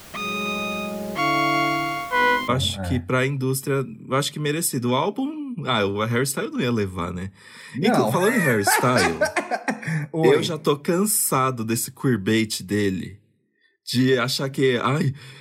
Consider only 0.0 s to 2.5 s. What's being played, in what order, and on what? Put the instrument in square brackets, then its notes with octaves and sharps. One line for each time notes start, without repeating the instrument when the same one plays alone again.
[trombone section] A2 F#3 G#3 [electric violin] D#6
[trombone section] D3 E4 [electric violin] F5 C#6
[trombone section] G#1 B3 [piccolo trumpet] B4 [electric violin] C6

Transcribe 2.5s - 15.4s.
acho é. que pra indústria, eu acho que merecido. O álbum, ah, o hairstyle não ia levar, né? Inclu- Não. falando em hairstyle, eu já tô cansado desse queerbait dele. De achar que, ai,